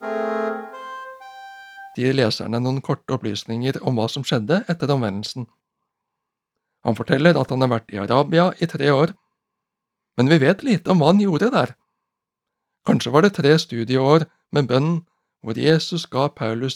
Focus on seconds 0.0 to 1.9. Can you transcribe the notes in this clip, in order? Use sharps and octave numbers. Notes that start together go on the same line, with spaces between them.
A3 C4 G#4 A#4
C5
G5